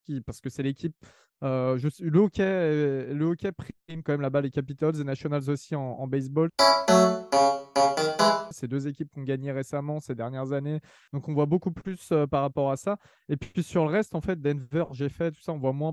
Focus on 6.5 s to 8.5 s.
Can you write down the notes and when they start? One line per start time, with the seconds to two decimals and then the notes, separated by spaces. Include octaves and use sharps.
6.59 C#4 E4
6.88 F#3 A3
7.33 C#3
7.76 C#3
7.97 D#3
8.19 E3 G#3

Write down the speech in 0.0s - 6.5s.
parce que c'est l'équipe. euh, le hockey, euh, le hockey prime quand même là-bas les Capitals et Nationals aussi en, baseball.